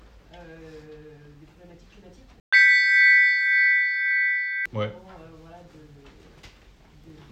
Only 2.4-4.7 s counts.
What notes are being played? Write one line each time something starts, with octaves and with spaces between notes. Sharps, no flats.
G6 B6 C#7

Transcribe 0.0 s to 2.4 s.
euh, des problématiques climatiques.